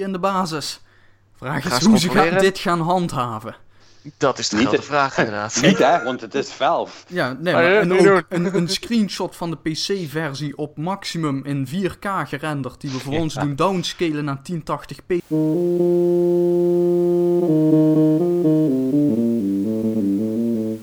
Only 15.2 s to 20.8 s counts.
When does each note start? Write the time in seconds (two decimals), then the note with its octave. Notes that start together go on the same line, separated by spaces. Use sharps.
15.32 D#3
15.55 F3
15.80 F3
17.42 F3
17.48 D#3
17.72 D#3
17.96 D#3
18.20 F3
18.44 D#3
18.69 C3
18.92 D3
19.10 A2
19.16 A#2
19.41 G2
19.65 A2
19.83 A2
19.95 A2
20.01 G2
20.19 A2
20.36 A#2
20.55 A2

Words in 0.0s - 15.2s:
in de basis. Vraag is hoe ze gaan, dit gaan handhaven. Dat is de Niet grote de- vraag inderdaad. Niet hè, want het is Valve. Ja, nee, maar en ook een, een screenshot van de PC-versie op maximum in 4K gerenderd, die we voor ons doen downscalen naar 1080p,